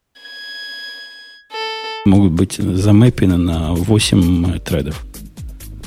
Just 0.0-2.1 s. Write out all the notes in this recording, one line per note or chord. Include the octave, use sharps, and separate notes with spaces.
G#6
A4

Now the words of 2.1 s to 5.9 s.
могут быть замэпены на 8 тредов.